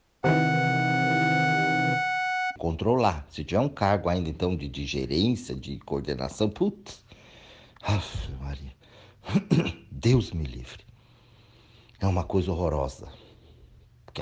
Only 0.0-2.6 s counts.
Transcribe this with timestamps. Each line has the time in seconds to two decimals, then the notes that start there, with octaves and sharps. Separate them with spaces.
0.24 C3 D#3 E3 F#5